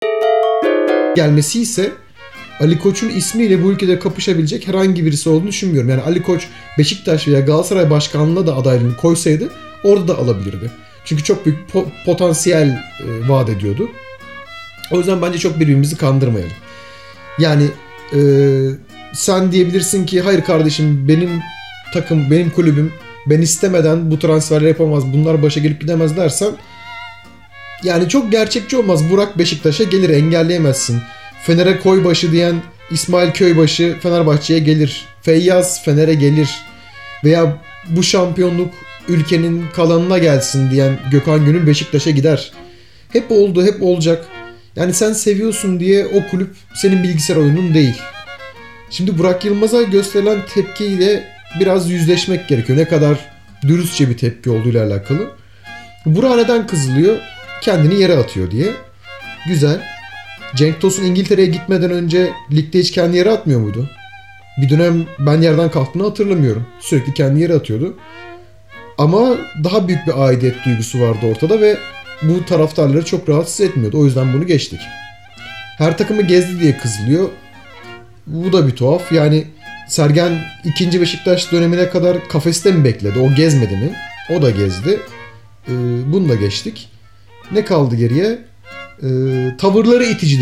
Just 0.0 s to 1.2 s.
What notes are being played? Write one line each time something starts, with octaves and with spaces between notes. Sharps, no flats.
G#4 A4 E5
A4 E5 F5
C#6
D#4 F4 G#4 C5 C#5 D#5
D#4 F#4 B4 C#5 D#5 F#5